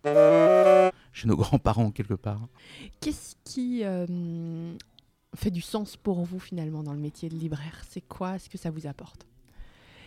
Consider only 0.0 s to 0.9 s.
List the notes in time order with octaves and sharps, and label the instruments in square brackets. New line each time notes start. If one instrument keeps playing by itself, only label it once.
[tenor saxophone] D3
[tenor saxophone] D#3 [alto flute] D5
[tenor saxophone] E3
[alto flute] D#5
[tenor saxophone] F#3
[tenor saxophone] F#3 [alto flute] D5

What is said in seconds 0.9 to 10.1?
chez nos grands-parents quelque part. Qu'est-ce qui euh, fait du sens pour vous finalement dans le métier de libraire? C'est quoi? Ce que ça vous apporte?